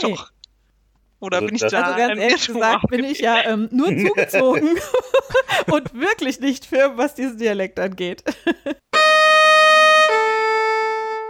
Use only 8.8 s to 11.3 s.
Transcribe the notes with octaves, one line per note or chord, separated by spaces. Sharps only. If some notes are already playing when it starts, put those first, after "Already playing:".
D#5
A4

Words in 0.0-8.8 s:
Doch. Oder also bin ich da? Also ganz ehrlich gesagt bin ich ja ähm, nur zugezogen und wirklich nicht firm, was diesen Dialekt angeht.